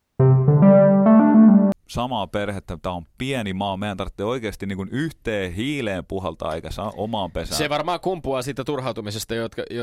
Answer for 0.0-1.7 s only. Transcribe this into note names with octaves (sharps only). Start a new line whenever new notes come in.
C3
D3
G3
A3
D4
A3
G3